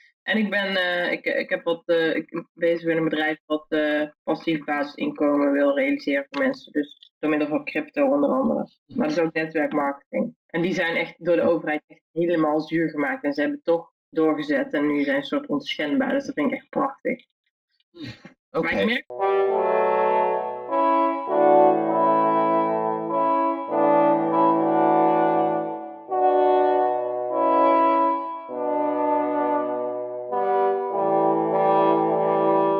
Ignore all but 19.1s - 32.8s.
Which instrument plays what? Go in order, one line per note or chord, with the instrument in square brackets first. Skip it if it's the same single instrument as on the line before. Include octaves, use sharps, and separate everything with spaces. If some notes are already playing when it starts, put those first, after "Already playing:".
Already playing: [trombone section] B2
G3
F#3 A3
C#4 E4
A2 E3 D4 F#4
C#4 E4
C#4 E4
A2 E3 B3 D4
C#4 E4
D4 F#4
B2 D4 F#4
C#4 E4
B2 B3 D4
G3 B3
A2 E3 G3
G3
G3